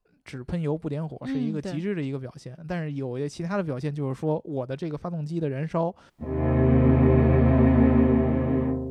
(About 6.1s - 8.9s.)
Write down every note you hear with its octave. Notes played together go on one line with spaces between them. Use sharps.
D#2 C3